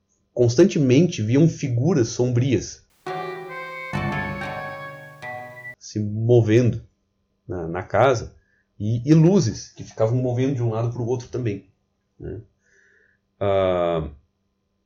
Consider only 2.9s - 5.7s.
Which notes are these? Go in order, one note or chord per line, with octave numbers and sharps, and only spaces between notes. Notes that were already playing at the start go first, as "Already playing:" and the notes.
E3 F#4 G4 C#5 F5 A#6
C5 C#7
G1 C#2 F#4 A4 D5 A5
F4 A4 C#5
B2 D3 G5 A#5
B2 B6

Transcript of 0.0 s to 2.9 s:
constantemente viam figuras sombrias